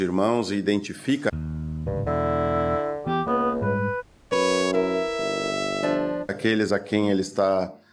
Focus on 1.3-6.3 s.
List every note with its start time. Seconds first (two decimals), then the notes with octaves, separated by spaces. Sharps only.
1.33 D#2
1.86 D1 G#1 C#2 G2
2.07 E2 B2 D3 E4
3.07 E3 B3 G4
3.27 C#2 A#3 B3
3.62 G#2 G3 G#3 B4
4.32 F#2 B4 C#5
4.73 E4 A#4 E5
5.18 G1
5.83 F3 D4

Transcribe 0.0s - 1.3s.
irmãos e identifica